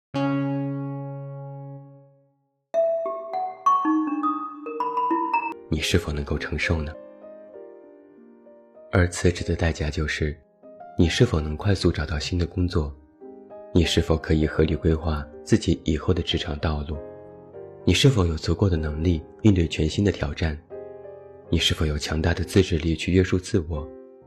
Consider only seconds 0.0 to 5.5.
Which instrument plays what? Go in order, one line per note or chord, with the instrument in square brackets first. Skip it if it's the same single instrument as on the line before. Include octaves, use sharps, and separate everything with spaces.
[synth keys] C#3 C#4
[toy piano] E5
G4
F#5
C#6
D#4
D4
D#6
A#4
B5
B5
E4
A#5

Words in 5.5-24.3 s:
你是否能够承受呢？而辞职的代价就是，你是否能快速找到新的工作？你是否可以合理规划自己以后的职场道路？你是否有足够的能力应对全新的挑战？你是否有强大的自制力去约束自我？